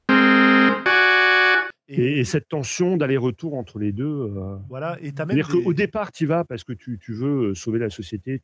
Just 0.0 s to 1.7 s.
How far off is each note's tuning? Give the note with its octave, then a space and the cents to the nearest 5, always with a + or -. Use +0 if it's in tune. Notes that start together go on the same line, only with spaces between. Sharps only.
G#3 +0 C4 +0 A#4 -25
F#4 +0 D5 +0 G#5 +0